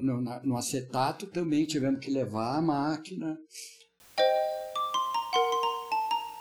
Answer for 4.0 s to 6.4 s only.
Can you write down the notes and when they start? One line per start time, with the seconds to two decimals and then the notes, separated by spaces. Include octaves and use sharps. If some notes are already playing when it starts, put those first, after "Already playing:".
4.18 C5 D#5 G5
4.76 D6
4.94 C6
5.14 A#5
5.33 A#4 F#5 C6
5.52 C6
5.63 A#5
5.92 A5
6.11 A#5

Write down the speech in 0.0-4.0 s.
no, no, acetato também tivemos que levar a máquina,